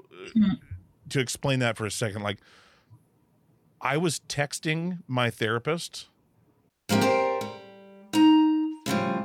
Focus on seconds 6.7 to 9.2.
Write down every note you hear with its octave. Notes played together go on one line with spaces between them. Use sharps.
F3 A#3 C4 G4 E5
G4 A#4 C5 D5
G3
D#4 A#5
A2 C#3 F3 G3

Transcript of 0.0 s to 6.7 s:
uh, to explain that for a second, like I was texting my therapist